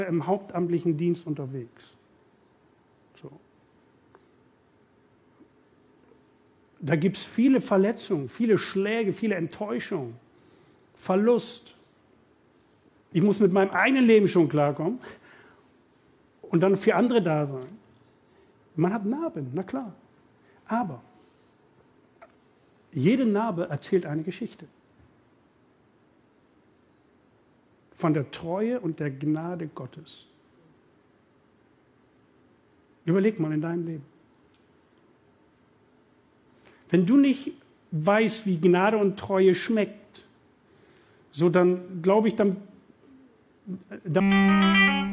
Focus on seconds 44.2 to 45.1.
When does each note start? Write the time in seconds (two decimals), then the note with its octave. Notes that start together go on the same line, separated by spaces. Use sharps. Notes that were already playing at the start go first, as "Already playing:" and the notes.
Already playing: G3
44.32 G4
44.48 D#4
44.62 E4
44.75 G4
44.88 C#4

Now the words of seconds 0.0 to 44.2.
im hauptamtlichen Dienst unterwegs. So. Da gibt es viele Verletzungen, viele Schläge, viele Enttäuschungen. Verlust. Ich muss mit meinem eigenen Leben schon klarkommen und dann für andere da sein. Man hat Narben, na klar. Aber jede Narbe erzählt eine Geschichte. Von der Treue und der Gnade Gottes. Überleg mal in deinem Leben. Wenn du nicht weißt, wie Gnade und Treue schmeckt, so dann glaube ich, dann, da